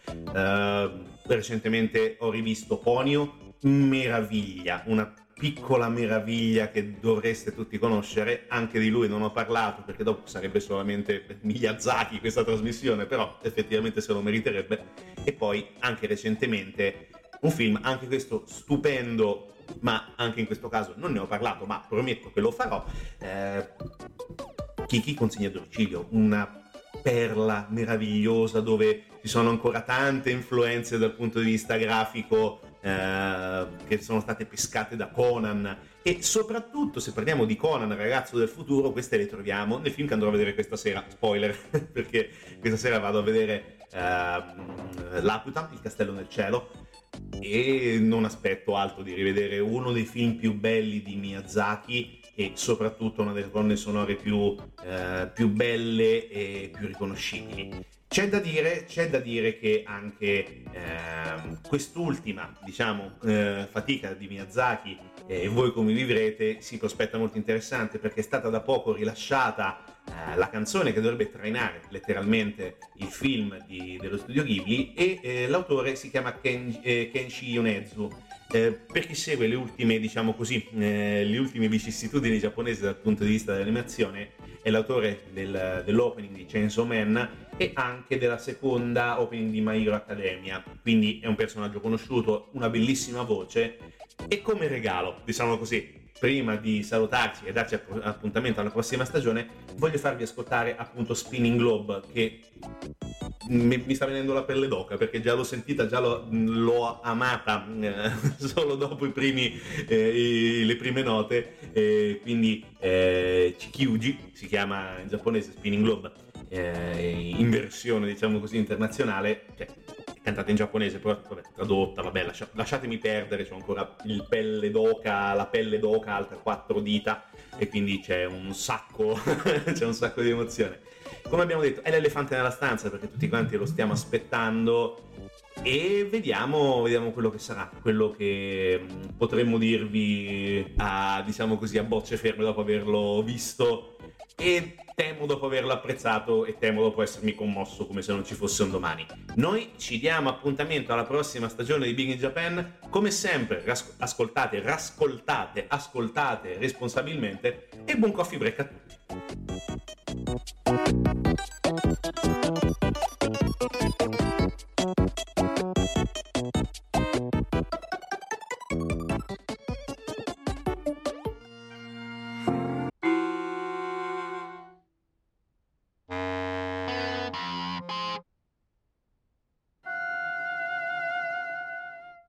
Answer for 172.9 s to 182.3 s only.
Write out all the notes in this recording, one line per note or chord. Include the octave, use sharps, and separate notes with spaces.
F3 E4 F#4
F#2
B3
F2
F3
G#4 C5
F5 F#5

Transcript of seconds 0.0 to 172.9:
Uh, recentemente ho rivisto Ponio, meraviglia, una piccola meraviglia che dovreste tutti conoscere, anche di lui non ho parlato perché dopo sarebbe solamente Miyazaki questa trasmissione, però effettivamente se lo meriterebbe. E poi anche recentemente un film, anche questo stupendo, ma anche in questo caso non ne ho parlato, ma prometto che lo farò. Eh, Kiki consegna domicilio, una perla meravigliosa dove ci sono ancora tante influenze dal punto di vista grafico eh, che sono state pescate da Conan. E soprattutto se parliamo di Conan, ragazzo del futuro, queste le troviamo nel film che andrò a vedere questa sera, spoiler, perché questa sera vado a vedere eh, Laputa, il castello nel cielo, e non aspetto altro di rivedere uno dei film più belli di Miyazaki e soprattutto una delle colonne sonore più, eh, più belle e più riconoscibili. C'è da dire, c'è da dire che anche eh, quest'ultima diciamo, eh, fatica di Miyazaki eh, e voi come vivrete si prospetta molto interessante perché è stata da poco rilasciata eh, la canzone che dovrebbe trainare letteralmente il film di, dello studio Ghibli e eh, l'autore si chiama Ken, eh, Kenshi Yonezu eh, per chi segue le ultime, diciamo così, eh, le ultime vicissitudini giapponesi dal punto di vista dell'animazione, è l'autore del, dell'opening di Chainsaw Man e anche della seconda opening di My Hero Academia. Quindi è un personaggio conosciuto, una bellissima voce e come regalo, diciamo così, prima di salutarci e darci appuntamento alla prossima stagione, voglio farvi ascoltare appunto Spinning Globe che mi, mi sta venendo la pelle d'oca perché già l'ho sentita, già l'ho, l'ho amata eh, solo dopo primi, eh, i, le prime note, eh, quindi eh, Chikyuji si chiama in giapponese Spinning Globe eh, in versione diciamo così internazionale, cioè cantata in giapponese, però vabbè, tradotta, vabbè, lascia, lasciatemi perdere, c'è ancora il pelle d'oca, la pelle d'oca alta quattro dita e quindi c'è un sacco, c'è un sacco di emozione. Come abbiamo detto, è l'elefante nella stanza perché tutti quanti lo stiamo aspettando e vediamo, vediamo quello che sarà, quello che mm, potremmo dirvi a, diciamo così, a bocce ferme dopo averlo visto e temo dopo averlo apprezzato e temo dopo essermi commosso come se non ci fosse un domani. Noi ci diamo appuntamento alla prossima stagione di Big in Japan, come sempre ras- ascoltate, rascoltate, ascoltate responsabilmente e buon coffee break a tutti.